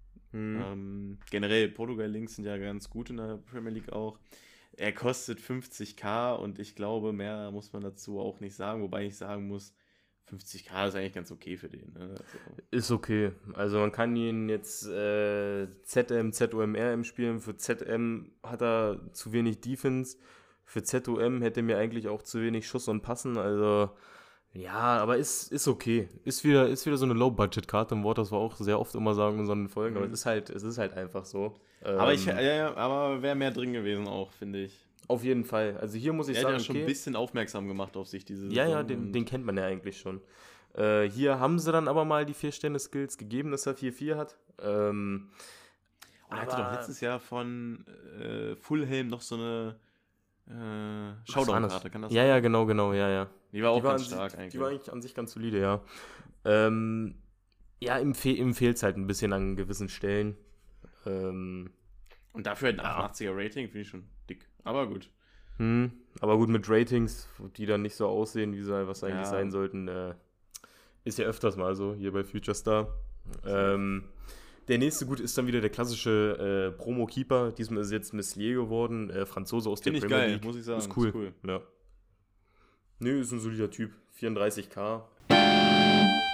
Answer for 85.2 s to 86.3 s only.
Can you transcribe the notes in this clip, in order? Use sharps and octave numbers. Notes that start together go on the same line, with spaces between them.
G#3 A3 D4 F4 F#4 G5